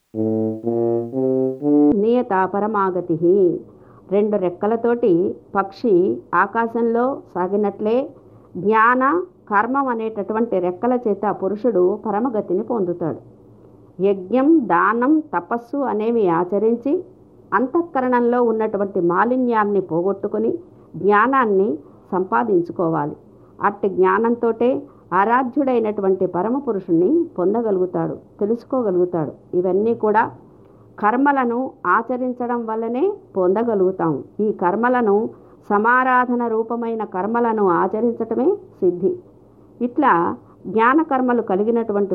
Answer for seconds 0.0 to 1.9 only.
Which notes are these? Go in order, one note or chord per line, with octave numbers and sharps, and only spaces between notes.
A2
A#2
C3
D3